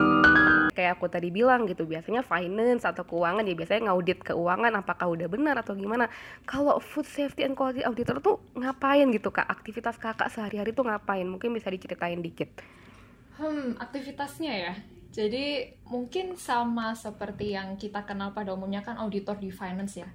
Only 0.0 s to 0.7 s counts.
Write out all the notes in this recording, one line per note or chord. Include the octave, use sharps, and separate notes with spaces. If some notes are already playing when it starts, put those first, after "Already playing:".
Already playing: D#3 G3 B3 D6 D#6 F6
F#6
G#6
G6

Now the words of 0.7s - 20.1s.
kayak aku tadi bilang gitu biasanya finance atau keuangan ya biasanya ngaudit keuangan apakah udah benar atau gimana. Kalau food safety and quality auditor tuh ngapain gitu kak? Aktivitas kakak sehari-hari tuh ngapain? Mungkin bisa diceritain dikit. Hmm aktivitasnya ya jadi mungkin sama seperti yang kita kenal pada umumnya kan auditor di finance ya.